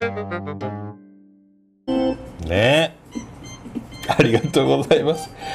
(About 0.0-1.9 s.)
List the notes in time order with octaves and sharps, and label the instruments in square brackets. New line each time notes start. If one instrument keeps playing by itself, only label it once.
[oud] G2 [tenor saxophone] A#3
[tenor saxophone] G#3
F3
D3
[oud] G#2 [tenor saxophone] C3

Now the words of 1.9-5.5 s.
ね。ありがとうございます。